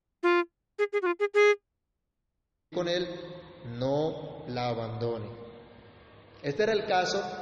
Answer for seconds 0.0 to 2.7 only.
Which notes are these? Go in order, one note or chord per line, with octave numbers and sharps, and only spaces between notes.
F4
G#4
G#4
F#4
F4
G#4
G#4